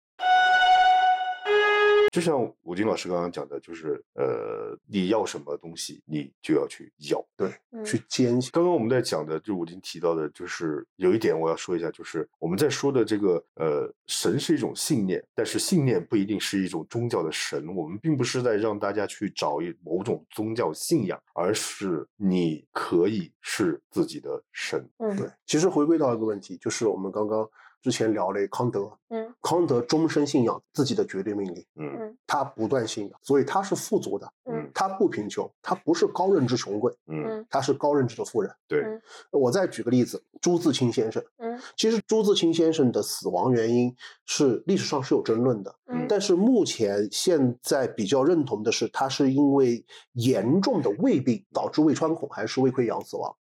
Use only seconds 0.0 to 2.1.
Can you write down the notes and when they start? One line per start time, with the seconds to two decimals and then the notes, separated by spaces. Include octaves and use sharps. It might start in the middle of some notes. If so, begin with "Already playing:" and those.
0.22 F#5
1.47 G#4